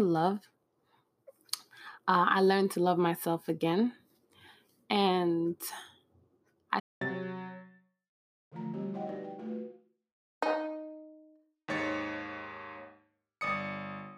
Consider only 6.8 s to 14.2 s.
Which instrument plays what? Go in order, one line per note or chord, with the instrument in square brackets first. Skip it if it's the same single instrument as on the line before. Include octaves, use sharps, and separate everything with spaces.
[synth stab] C3 [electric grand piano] F#3 A6
[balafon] D3 E3 F3 A3 F4 A#5
G3 C4 F#4 G4 C#5
E4 F#4 C#5 D#5 F#5 G5
D#4 G4 B4 D5
G5
A3 F4 F#4 B4
[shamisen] D#4
[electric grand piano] D#2 G#2 C#5 A6 C#7
G1 D5 D#6 C#7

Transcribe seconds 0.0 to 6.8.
love. Uh, I learned to love myself again. And I